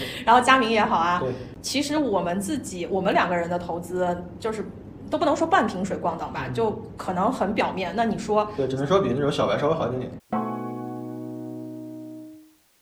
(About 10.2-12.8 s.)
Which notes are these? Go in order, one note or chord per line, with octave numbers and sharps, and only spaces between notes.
B2 A3 D#4 C5 F#5 G#5 C#6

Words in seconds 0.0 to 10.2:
然后佳明也好啊。其实我们自己，我们两个人的投资就是。都不能说半瓶水咣当吧，就可能很表面。那你说，对，只能说比那种小白稍微好一点点。